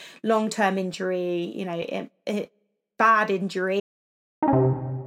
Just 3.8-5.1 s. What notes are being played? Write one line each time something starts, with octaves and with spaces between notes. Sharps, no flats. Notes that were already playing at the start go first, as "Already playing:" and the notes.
D#4
C#4
C3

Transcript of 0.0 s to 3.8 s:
long-term injury, you know, it, it, bad injury,